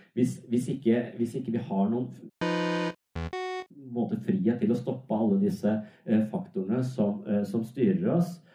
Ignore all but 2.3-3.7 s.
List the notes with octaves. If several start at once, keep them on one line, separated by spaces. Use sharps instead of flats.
F3 D#4 B4
E2
F#4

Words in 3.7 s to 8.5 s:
måte frihet til å stoppe alle disse eh, faktorene som, som styrer oss,